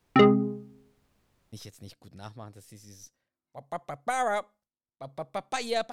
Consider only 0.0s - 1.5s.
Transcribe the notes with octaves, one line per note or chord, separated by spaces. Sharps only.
C3 G#3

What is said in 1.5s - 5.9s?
ich jetzt nicht gut nachmachen. Das ist dieses.